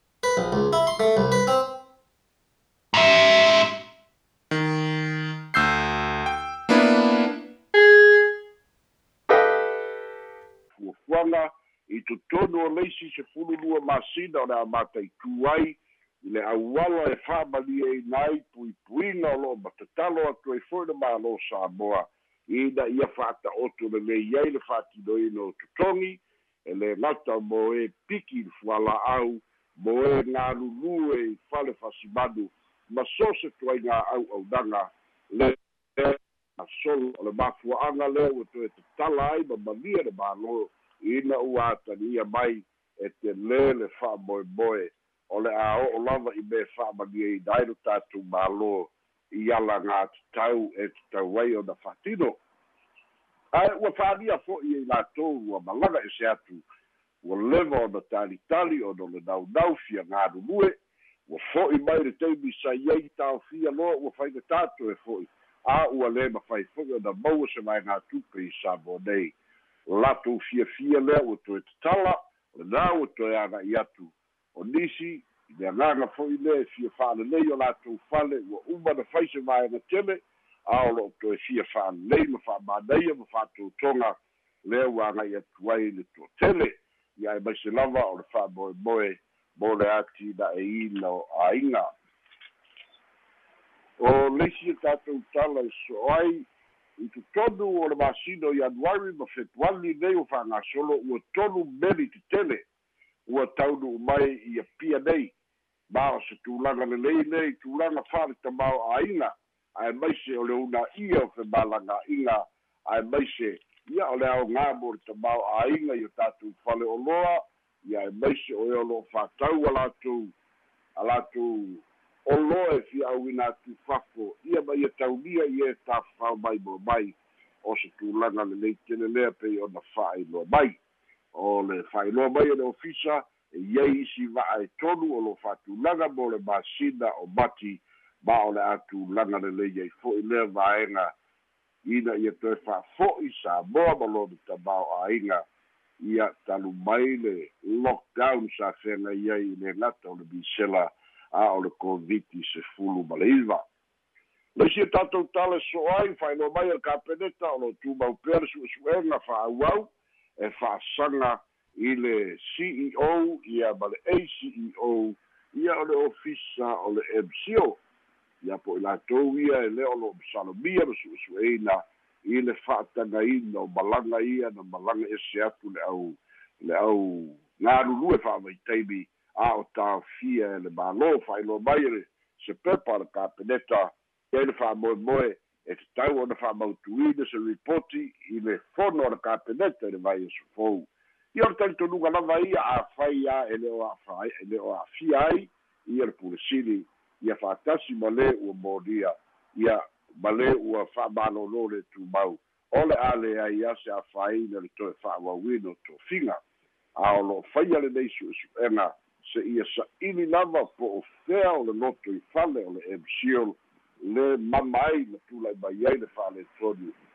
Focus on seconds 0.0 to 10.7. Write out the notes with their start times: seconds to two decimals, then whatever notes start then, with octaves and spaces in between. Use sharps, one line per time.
0.23 B4
0.37 A#1
0.53 C#2
0.73 E4
0.87 C6
1.00 A3
1.17 C2
1.32 B4
1.47 C4
2.94 G#2 E5
4.51 D#3
5.54 D2 E6 G6 C7
6.26 G5
6.69 A#3 B3 D4 E4 B4
7.74 G#4
9.29 G4 A4 B4 D#5 F5 G5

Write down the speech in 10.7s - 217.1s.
fuafuaga i totonu o leisi se fululua masina o le a mataitū ai i le auala e fa'amalieina ai puipuiga o lo'o matatalo atu ai fo'i le mālō samoa. Ina ia fa'ata'oto lelei ai le fa'atinoina o totogi e le gata mo e piki i fuala'au mo e galulu e i fale fasimanu ma so se tuaiga au'aunaga le asolo o le mafua'aga lea ua toe tatala ai ma malia le mālō ina ua atalia mai e te lē le fa'amoemoe o le a o'o lava i me fa'amaliaina ai lo tatou mālō i ala gā tatau e tatau ai ona fa'atino ae ua fa'alia fo'i ai latou ua malaga ese atu. Ua leva ona talitali ona le naunau fia galulue ua fo'i mai le taimi sai ai taofia loa ua faiga tato e fo'i a ua lē mafai fo'i ona maua se vaega tupe i sabo nei. Latou fiafia lea ua toe tatala lenā ua toe aga'i atu. O nisi i le agaga fo'i lea e fia fa'alelei o latou fale ua uma na fai se vaega tele a o lo'o toe fia fa'alelei ma fa'amanaia ma fa'atotoga lea ua aga'i atu ai le to'atele ia e maise lava o le fa'amoemoe mo le ati na e ina o āiga o leisi e tatou tala e so ai i totonu o le masino ianuari ma fepuali nei ua fa'agasolo ua tolu meli tetele ua taunu mai ia pia nei. Ma o se tulaga lelei nei tulaga fa'ale tamao āiga ae maise o le una ia o fe malaga'iga ae maise ia o le aogā mo le tamao āiga i o tatou fale oloa ia e maise o e o lo'o fātau a latou a latou o loa e fi'auina atu fafo ia ma ia taulia ia e tafafao mai mo mai o se tulaga lelei telelea pei ona fa'ailoa mai o le fa'ailoa mai o le ofisa e iai isi va'a e tolu o lo fa'atulaga mo le masina o mati ma o le a tulaga lelei ai fo'i lea vaega ina ia toe fa'afo'i sa moa ma lona tamao āiga ia talu mai le lockdown sa feagai ai i le gata o le bisela a o le koviti se fulu ma le iva leisi e tatou tale so ai fa'ailoa mai le kapeneta o lo tumau pea le su'esu'ega fa'auau e fa'asaga i le ceo ia ma le aceo ia o le ofisa o le mco ia po i latou ia e lē o lo'o masalomia ma su'esu'eina i le fa'atagaina o malaga ia na malaga ese atu le au le au galulu e fa'amaitaimi a o tāfia e le mālō fa'ailoa mai le se pepa le kapeneta ia le fa'amoemoe e tatau ona fa'amautuina se ripoti i le fono o le kapeneta i le vai e sofou ia le talitonuga lava ia afai a e le o a'afai e le o a'afia ai ia le pulesili ia fa'atasi ma lē ua molia ia ma lē ua fa'amalōlō le tumau o le a le ai ase afāina le toe fa'auauina o tofiga a o lo'o faia lenei su'esu'ega se ia sa'ili lava po o fea o le loto i fale o le mco le mama ai na tulai mai ai le fa'aletonu